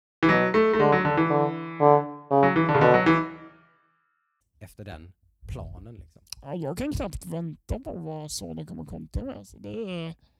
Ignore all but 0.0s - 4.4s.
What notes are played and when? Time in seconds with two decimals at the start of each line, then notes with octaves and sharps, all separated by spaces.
0.23 E3
0.29 B2 F#3
0.54 A3
0.74 A3
0.79 D3 G#3
0.92 F#3
1.05 D3
1.17 E3
1.30 D3
1.80 D3
2.31 C#3
2.43 F#3
2.56 E3
2.69 D3
2.75 C#3
2.81 B2 D3
2.94 F#3
3.06 E3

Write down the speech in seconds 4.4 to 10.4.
efter den planen. Liksom. Ja, jag kan knappt vänta på vad Sony kommer kontra med. Alltså, det är